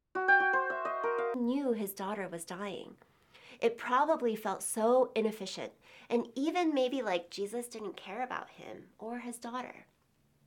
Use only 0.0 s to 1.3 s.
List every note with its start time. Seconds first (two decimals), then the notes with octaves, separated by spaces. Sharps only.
0.15 F#4
0.28 G5
0.40 F#4
0.53 C5
0.70 E5
0.85 D#5
1.04 A#4
1.18 F5